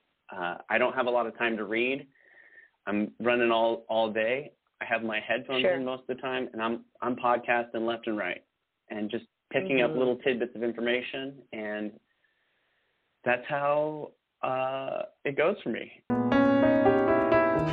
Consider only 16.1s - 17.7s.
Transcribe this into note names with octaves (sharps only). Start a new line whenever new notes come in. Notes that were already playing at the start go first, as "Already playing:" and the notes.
Already playing: A#2 G#3 B3
C#4
D#4
G4
E4
E4
D#3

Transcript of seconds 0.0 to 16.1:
uh, I don't have a lot of time to read. I'm running all all day. I have my headphones Sure. in most of the time, and I'm I'm podcasting left and right, and just picking up Mhm. little tidbits of information, and that's how uh, it goes for me.